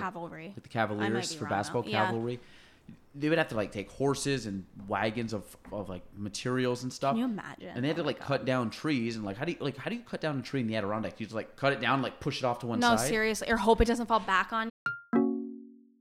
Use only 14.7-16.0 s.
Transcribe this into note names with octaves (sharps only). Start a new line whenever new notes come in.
F6
A#3 C#4 F#4